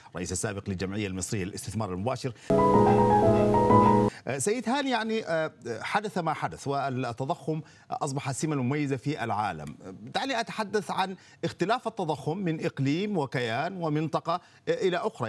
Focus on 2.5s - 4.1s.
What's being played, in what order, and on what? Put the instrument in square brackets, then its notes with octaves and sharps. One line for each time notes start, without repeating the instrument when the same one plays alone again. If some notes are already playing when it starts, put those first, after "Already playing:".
Already playing: [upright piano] C#3 G3 G#4 E5
B5
A#2 G#3 A#5
G5
A#5
G#5
A#2 G#3 E5
D#5
A#5
A#2 G#3 B5
A#5